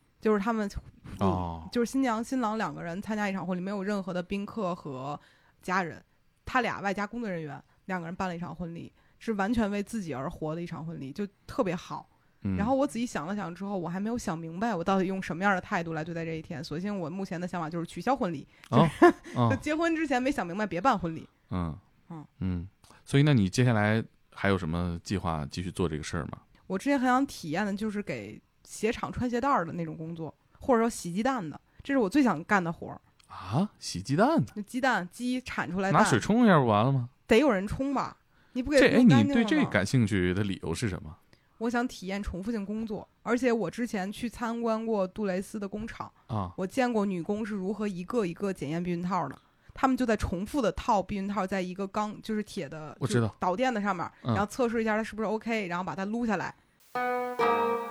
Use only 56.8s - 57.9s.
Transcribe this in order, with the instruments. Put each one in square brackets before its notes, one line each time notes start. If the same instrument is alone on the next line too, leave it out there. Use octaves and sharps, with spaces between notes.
[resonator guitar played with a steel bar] B3
G#2 A#3 A#4